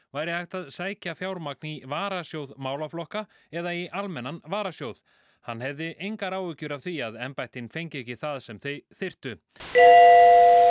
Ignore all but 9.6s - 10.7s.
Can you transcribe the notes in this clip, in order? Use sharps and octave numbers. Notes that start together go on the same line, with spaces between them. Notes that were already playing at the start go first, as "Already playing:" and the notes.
B4 F5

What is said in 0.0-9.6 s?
væri hægt að sækja fjármagn í varasjóð málaflokka eða í almennan varasjóð. Hann hefði engar áhugjur af því að ennbættin fengi ekki það sem þau þyrtu.